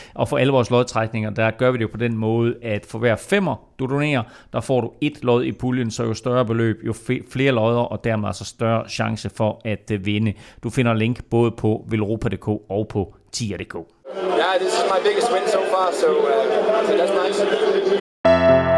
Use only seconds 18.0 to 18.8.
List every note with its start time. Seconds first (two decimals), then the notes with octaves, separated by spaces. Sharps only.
18.24 F2 E5
18.48 C3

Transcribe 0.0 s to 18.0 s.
Og for alle vores lodtrækninger, der gør vi det jo på den måde, at for hver femmer, du donerer, der får du et lod i puljen, så jo større beløb, jo flere lodder, og dermed altså større chance for at øh, vinde. Du finder link både på velropa.dk og på tier.dk. Yeah, this is my biggest win so far, so, uh, so that's nice.